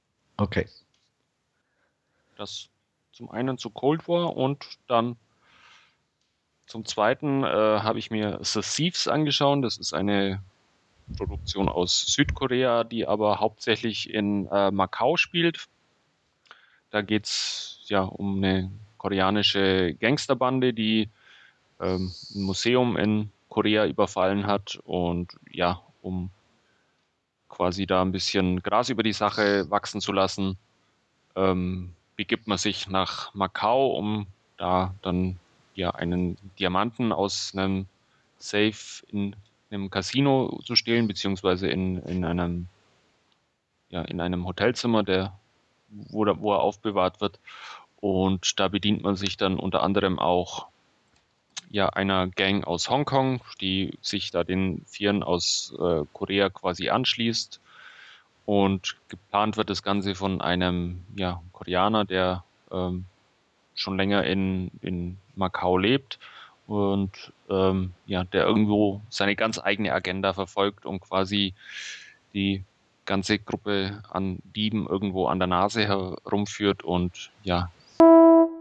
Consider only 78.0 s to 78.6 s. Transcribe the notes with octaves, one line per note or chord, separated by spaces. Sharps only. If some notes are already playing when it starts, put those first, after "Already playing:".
Already playing: E4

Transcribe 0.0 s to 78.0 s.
Okay. Das zum einen zu Cold War und dann zum zweiten äh, habe ich mir The Thieves angeschaut. Das ist eine Produktion aus Südkorea, die aber hauptsächlich in äh, Macau spielt. Da geht es ja um eine koreanische Gangsterbande, die ähm, ein Museum in Korea überfallen hat und ja, um quasi da ein bisschen Gras über die Sache wachsen zu lassen, ähm, begibt man sich nach Macau, um da dann ja einen Diamanten aus einem Safe in einem Casino zu stehlen, beziehungsweise in, in einem ja, in einem Hotelzimmer, der, wo, wo er aufbewahrt wird. Und da bedient man sich dann unter anderem auch ja, einer Gang aus Hongkong, die sich da den Vieren aus äh, Korea quasi anschließt. Und geplant wird das Ganze von einem ja, Koreaner, der ähm, schon länger in, in Macau lebt und ähm, ja, der irgendwo seine ganz eigene Agenda verfolgt und quasi die ganze Gruppe an Dieben irgendwo an der Nase herumführt und ja,